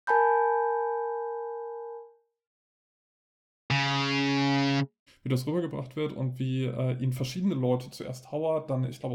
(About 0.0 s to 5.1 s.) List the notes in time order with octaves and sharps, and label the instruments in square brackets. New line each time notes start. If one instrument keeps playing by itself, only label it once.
[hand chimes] A#4 G#5 A5 B5 G6
[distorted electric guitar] C#3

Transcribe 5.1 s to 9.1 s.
wie das rübergebracht wird und wie äh, ihn verschiedene Leute, zuerst Howard, dann ich glaube